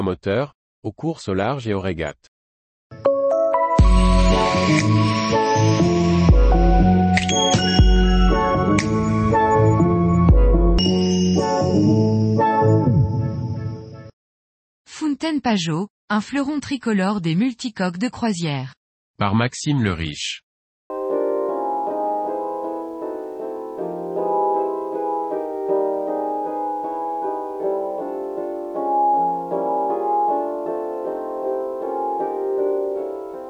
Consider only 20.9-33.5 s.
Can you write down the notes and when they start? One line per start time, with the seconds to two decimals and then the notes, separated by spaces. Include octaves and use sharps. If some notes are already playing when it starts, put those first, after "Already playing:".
Already playing: D#4 G4 C5
21.10 A#3 D4 F4 A#4
21.48 A#3 C#4 E4
21.87 G#3 C4 D#4
22.24 B3 E4 G#4 C5
22.63 B3 E4 A4
23.01 C4 D#4 F#4 A4
23.39 A3 C4 E4
23.77 F3 A#3 D#4 G4
24.16 G#3 B3 E4 G4
24.54 E4 G#4 C5 E5
24.92 E4 G#4 B4
25.31 D#4 G4 A#4
25.69 G3 A#3 D#4
26.07 C4 D#4 G#4
26.45 D#4 G#4 B4
26.83 B3 E4 G#4 C#5
27.22 D#4 G4 B4
27.60 G3 C4 E4 A4
27.98 A3 D4 F4 A4
28.37 D4 F4 A4
28.75 G#3 C#4 F4
29.13 F3 A#3 C#4
29.51 G3 A#3 C#4 E4
29.89 C#4 F4 G#4
30.28 A3 D4 F4
30.66 A3 C4 F4 A4
31.04 C4 D#4 G4
31.43 C4 E4 G4
31.81 A#3 C#4 F4 A4
32.19 C4 D#4 G4 A#4
32.57 D4 F#4 A#4 D5
32.96 E4 A4 C#5 F5
33.33 C4